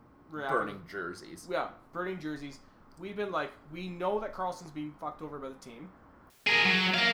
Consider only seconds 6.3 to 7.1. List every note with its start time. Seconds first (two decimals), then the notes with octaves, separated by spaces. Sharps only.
6.47 G#4 A#4
6.65 F#3
6.94 A#4 F5